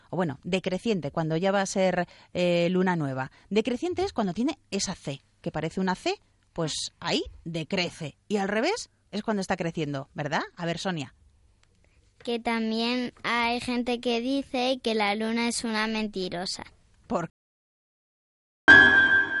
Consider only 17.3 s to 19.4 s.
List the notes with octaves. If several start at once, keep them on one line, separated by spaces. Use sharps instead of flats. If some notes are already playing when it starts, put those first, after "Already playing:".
G6 G#6